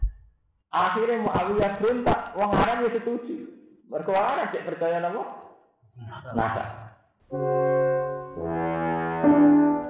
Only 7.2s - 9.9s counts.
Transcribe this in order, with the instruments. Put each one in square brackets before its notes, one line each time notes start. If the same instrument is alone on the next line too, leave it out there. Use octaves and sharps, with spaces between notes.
[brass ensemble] C#3 F#4 C5
E2
[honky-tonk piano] D4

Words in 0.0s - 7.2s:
Akhirnya Muawiyah berontak, wong Arab ya setuju. Arab cek percaya nama? Nasa.